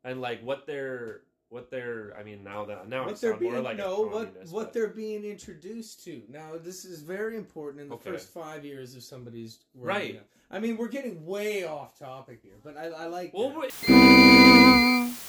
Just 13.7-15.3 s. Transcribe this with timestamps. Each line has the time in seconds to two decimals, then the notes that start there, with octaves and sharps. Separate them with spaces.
13.88 C2 B3 C7 D7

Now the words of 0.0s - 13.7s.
and like what they're what they're I mean now that now I what they're sound more being like no a what what but- they're being introduced to now this is very important in the Okay. first five years of somebody's Right. up. i mean we're getting way off topic here but i, I like well, that.